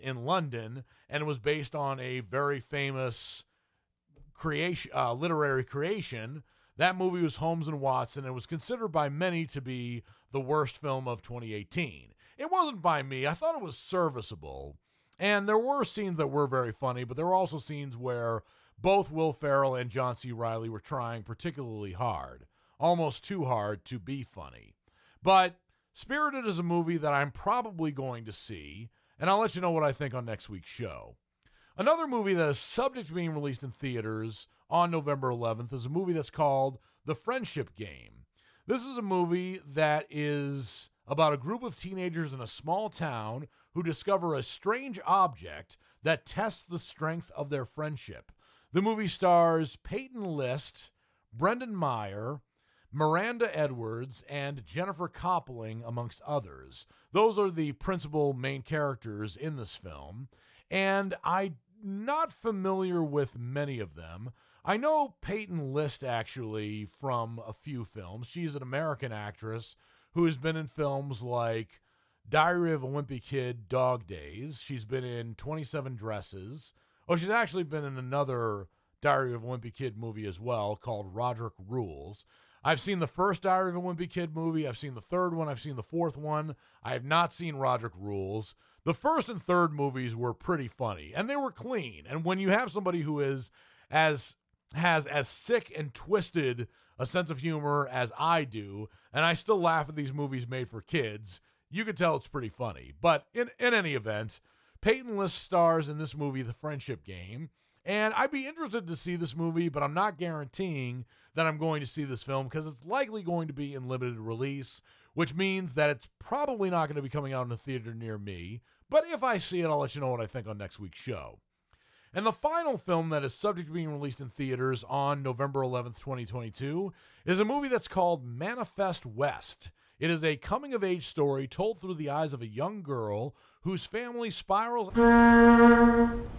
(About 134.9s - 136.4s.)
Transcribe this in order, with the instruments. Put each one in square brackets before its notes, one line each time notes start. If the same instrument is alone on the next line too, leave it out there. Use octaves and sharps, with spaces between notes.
[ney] A#3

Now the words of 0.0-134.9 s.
in London and was based on a very famous creation, uh, literary creation, that movie was Holmes and Watson and was considered by many to be the worst film of 2018. It wasn't by me. I thought it was serviceable. And there were scenes that were very funny, but there were also scenes where both Will Ferrell and John C. Reilly were trying particularly hard, almost too hard to be funny. But Spirited is a movie that I'm probably going to see, and I'll let you know what I think on next week's show. Another movie that is subject to being released in theaters on November 11th is a movie that's called The Friendship Game. This is a movie that is about a group of teenagers in a small town who discover a strange object that tests the strength of their friendship. The movie stars Peyton List, Brendan Meyer, Miranda Edwards, and Jennifer Coppling, amongst others. Those are the principal main characters in this film, and I'm not familiar with many of them. I know Peyton List actually from a few films. She's an American actress who has been in films like Diary of a Wimpy Kid, Dog Days. She's been in 27 Dresses. Oh, she's actually been in another Diary of a Wimpy Kid movie as well called Roderick Rules. I've seen the first Diary of a Wimpy Kid movie. I've seen the third one. I've seen the fourth one. I have not seen Roderick Rules. The first and third movies were pretty funny and they were clean. And when you have somebody who is as has as sick and twisted a sense of humor as I do, and I still laugh at these movies made for kids, you can tell it's pretty funny. But in, in any event, Peyton List stars in this movie, The Friendship Game. And I'd be interested to see this movie, but I'm not guaranteeing that I'm going to see this film because it's likely going to be in limited release, which means that it's probably not going to be coming out in a theater near me. But if I see it, I'll let you know what I think on next week's show. And the final film that is subject to being released in theaters on November 11th, 2022, is a movie that's called Manifest West. It is a coming of age story told through the eyes of a young girl whose family spirals